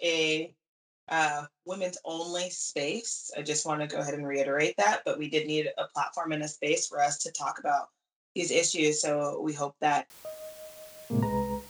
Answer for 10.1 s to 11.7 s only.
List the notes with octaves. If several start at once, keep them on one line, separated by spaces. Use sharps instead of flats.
D#5
A2 C3 G#3 A#3
C2 G#3 B4 A#5